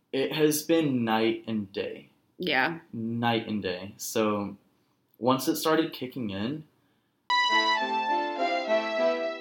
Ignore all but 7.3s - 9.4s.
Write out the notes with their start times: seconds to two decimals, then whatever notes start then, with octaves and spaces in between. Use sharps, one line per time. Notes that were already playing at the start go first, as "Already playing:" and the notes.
Already playing: B5
7.49 A3 E4 A4
7.79 A3 C4 G4 A5
8.09 D4 F4 A4
8.38 C4 E4 G4 F5
8.67 A3 E4 G4 E5
8.97 B3 E4 G4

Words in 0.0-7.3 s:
it has been night and day. Yeah. Night and day. So once it started kicking in,